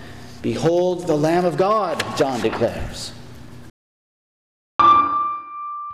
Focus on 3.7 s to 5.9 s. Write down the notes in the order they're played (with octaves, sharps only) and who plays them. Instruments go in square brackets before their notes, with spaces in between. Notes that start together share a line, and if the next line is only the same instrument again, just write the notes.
[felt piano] D6